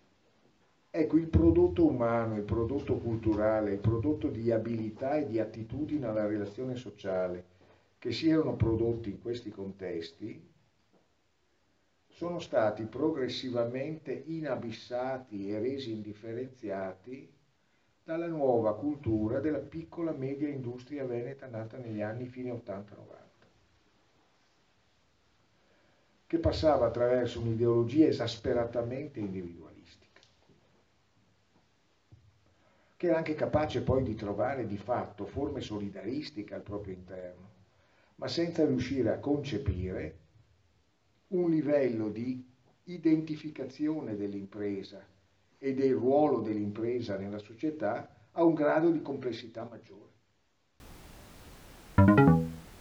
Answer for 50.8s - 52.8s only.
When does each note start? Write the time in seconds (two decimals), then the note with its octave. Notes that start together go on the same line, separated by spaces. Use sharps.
51.98 G2
52.08 G#2
52.18 C#3
52.27 E2